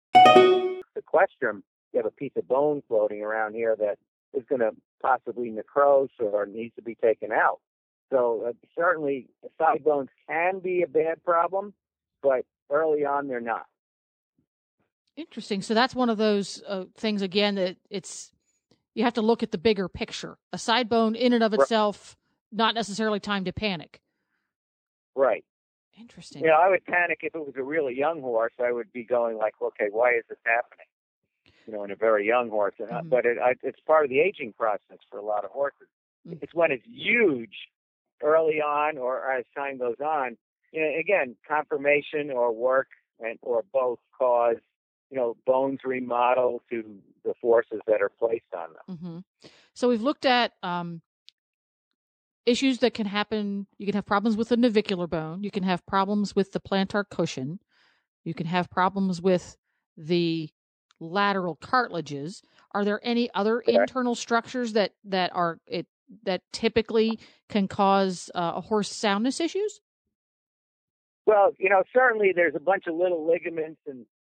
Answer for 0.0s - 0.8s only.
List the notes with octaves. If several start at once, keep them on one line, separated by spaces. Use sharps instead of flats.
F#5
D#5
F#4